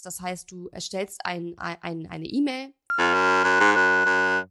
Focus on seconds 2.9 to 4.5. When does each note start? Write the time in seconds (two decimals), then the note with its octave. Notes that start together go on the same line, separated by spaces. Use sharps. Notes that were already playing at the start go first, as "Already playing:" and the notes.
Already playing: F6
2.98 F2
3.14 F#2
3.44 F#2 F#6
3.60 G#2
3.75 F#2 F#6
4.06 F#2